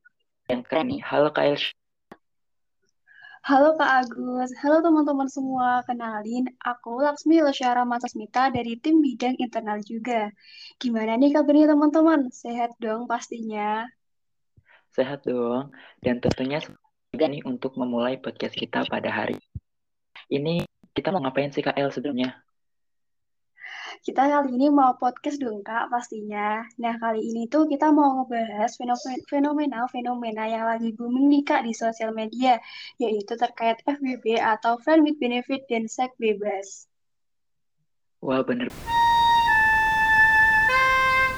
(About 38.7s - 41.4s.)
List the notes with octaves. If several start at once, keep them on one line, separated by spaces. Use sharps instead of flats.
A#5
A5
C5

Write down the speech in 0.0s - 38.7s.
yang keren nih. Halo Elsha. Halo Kak Agus, halo teman-teman semua. Kenalin, aku Laksmi Lesyara Matasmita dari tim bidang internal juga. Gimana nih kabarnya teman-teman? Sehat dong pastinya. Sehat dong. Dan tentunya juga nih untuk memulai podcast kita pada hari ini. Kita mau ngapain sih El sebelumnya? Kita kali ini mau podcast dong Kak pastinya. Nah kali ini tuh kita mau ngebahas fenomena-fenomena yang lagi booming nih Kak di sosial media, yaitu terkait FBB atau Friend with Benefit dan Seks Bebas. Wah bener